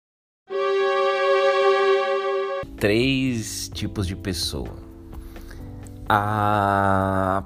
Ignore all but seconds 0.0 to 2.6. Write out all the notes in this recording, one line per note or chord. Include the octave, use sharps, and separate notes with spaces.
G4 C#5